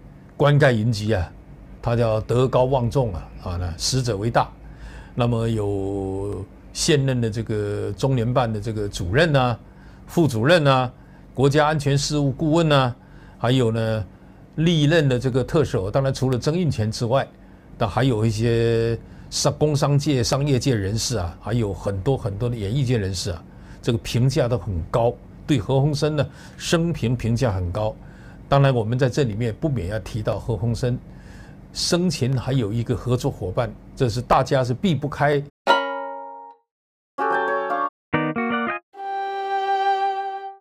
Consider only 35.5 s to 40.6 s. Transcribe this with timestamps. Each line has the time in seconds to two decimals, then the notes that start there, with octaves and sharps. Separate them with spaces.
35.67 C#4 A#4 F5 B5
37.18 C#4 F#4 G4 A4
37.30 F#3 G5 A5
37.48 C#5
37.70 D4 F5 A#5 C#6
38.14 D#3 B3 D#4 D5
38.36 A#3 F#4
38.50 A#3 D5 F#5
38.67 F4 D#5 G5 G#5
38.99 G4 G5